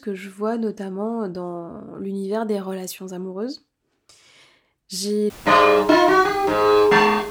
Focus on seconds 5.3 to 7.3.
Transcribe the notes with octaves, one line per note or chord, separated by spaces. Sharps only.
G#2 G3 D5
D#4 F4
F#4
G4
G#2
G#3